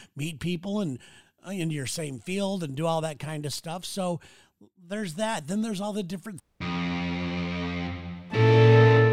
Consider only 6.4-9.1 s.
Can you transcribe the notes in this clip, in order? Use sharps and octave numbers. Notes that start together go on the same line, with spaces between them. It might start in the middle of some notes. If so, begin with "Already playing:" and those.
F2
A#2 C#4 E4 A4